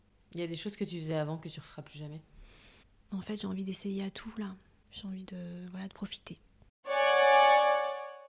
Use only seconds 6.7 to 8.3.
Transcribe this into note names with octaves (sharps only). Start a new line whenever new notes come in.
C#5 D5 F#5 G#5